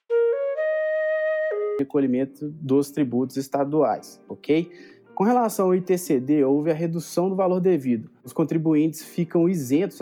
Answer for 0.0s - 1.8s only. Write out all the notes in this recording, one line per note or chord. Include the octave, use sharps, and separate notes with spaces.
A#4
C#5
D#5
G#4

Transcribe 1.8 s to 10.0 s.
Recolhimento dos Tributos Estaduais, ok? Com relação ao ITCD, houve a redução do valor devido. Os contribuintes ficam isentos